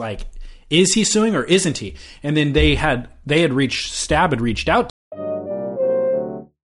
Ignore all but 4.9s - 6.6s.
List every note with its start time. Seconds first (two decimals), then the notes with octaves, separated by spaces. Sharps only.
5.13 G2 D3 F#3 A3 D#5
5.44 C2 A#2 G3 D5
5.77 C2 C3 F#3 A#3 C5
6.08 D2 C3 F#3 A3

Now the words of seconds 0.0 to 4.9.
like, is he suing or isn't he? And then they had, they had reached, Stab had reached out